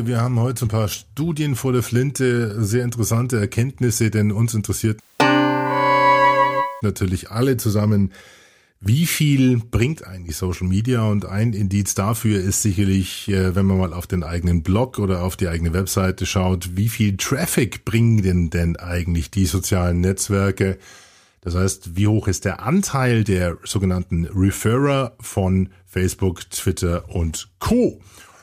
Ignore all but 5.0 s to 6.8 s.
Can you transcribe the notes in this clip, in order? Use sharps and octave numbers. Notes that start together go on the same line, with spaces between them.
C3 D4
C#5 B5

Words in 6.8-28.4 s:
natürlich alle zusammen, wie viel bringt eigentlich Social Media? Und ein Indiz dafür ist sicherlich, äh, wenn man mal auf den eigenen Blog oder auf die eigene Webseite schaut, wie viel Traffic bringen denn denn eigentlich die sozialen Netzwerke? Das heißt, wie hoch ist der Anteil der sogenannten Referrer von Facebook, Twitter und Co.